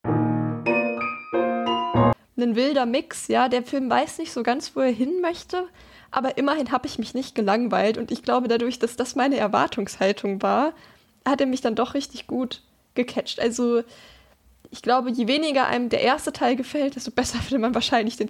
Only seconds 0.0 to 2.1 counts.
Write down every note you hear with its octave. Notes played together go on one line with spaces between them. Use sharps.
A#1 D#3
A#3 B3 F4 D5 A#5 D#7
D#6 D7
A#3 F4 C5
F4 B5 F7
D#1 B1 B3 C#5 A#5 C6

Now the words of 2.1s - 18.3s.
wilder Mix. Ja, der Film weiß nicht so ganz, wo er hin möchte, aber immerhin habe ich mich nicht gelangweilt und ich glaube, dadurch, dass das meine Erwartungshaltung war, hat er mich dann doch richtig gut gecatcht. Also ich glaube, je weniger einem der erste Teil gefällt, desto besser findet man wahrscheinlich den